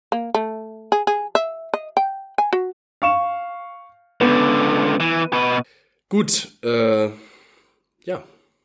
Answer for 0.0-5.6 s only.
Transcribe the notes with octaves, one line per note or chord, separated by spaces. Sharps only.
A#3
A3
G#4
G#4
E5
D#5
G5
G#5
F#4
F5 C#6 E7
C#2 D3 B3
E3
B2 B4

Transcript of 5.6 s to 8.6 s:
Gut, äh, ja.